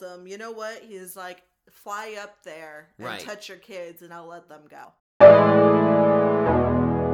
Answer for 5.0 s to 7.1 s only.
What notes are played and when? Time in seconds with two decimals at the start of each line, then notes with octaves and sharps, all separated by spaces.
5.20 A2 E3 G#3 D5
6.46 E2 B2 G#3